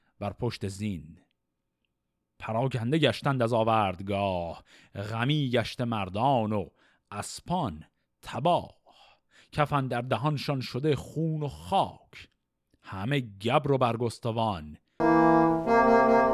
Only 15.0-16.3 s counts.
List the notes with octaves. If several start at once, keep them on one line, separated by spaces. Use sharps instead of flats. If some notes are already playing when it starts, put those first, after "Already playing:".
Already playing: E3 A#3
C3 A#3
A#3
A#3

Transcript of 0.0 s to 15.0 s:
بر پشت زین. پراکنده گشتند از آوردگاه. غمی گشت مردان و اسپان تباه. کفن در دهانشان شده خون و خاک. همه گبر و برگستوان